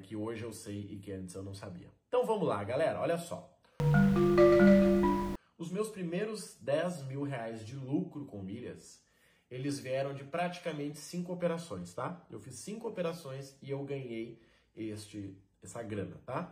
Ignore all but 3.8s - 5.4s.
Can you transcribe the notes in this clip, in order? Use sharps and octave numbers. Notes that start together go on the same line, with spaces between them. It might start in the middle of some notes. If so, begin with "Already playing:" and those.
Already playing: D3
G3
F4
F4 D5
D5
G3
D5
F4
D4